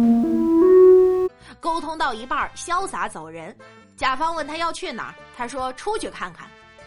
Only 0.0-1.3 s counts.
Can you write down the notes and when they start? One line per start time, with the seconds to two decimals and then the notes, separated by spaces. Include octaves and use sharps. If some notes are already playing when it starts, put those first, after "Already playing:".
Already playing: A#3
0.24 E4
0.62 F#4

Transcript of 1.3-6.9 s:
沟通到一半，潇洒走人。甲方问他要去哪儿，他说：“出去看看。”